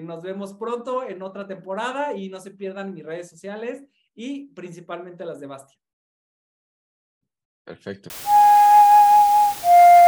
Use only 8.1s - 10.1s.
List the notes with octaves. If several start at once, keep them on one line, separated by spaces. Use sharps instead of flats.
G#5
F5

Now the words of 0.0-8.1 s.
nos vemos pronto en otra temporada y no se pierdan mis redes sociales y principalmente las de Bastian. Perfecto,